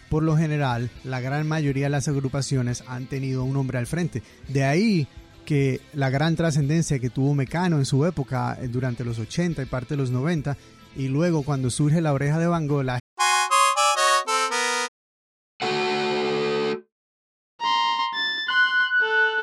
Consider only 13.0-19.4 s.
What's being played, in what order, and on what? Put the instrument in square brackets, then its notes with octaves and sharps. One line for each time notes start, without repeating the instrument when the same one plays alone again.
[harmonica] F#4 G#5 C6
C#5 C6 D#6
D5 G#5 E6
F#4 C#5 D#5
C4 A4
B3 A#4
[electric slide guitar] A3 F#4 A4 F#5
[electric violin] A#5 C6
A6
[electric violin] C6 [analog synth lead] F#6
[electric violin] A4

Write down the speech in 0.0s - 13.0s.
por lo general, la gran mayoría de las agrupaciones han tenido un hombre al frente. De ahí que la gran trascendencia que tuvo Mecano en su época eh, durante los 80 y parte de los 90 y luego cuando surge la oreja de Van Gogh la